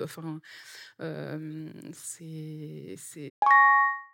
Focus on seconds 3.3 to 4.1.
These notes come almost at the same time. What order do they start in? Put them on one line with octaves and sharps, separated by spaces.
G#5 C#6 A#6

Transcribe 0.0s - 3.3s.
Enfin, c'est